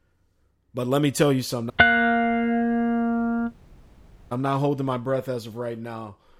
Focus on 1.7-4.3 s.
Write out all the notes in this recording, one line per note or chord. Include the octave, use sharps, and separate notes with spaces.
A#3 F5 F#6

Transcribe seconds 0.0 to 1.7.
But let me tell you something.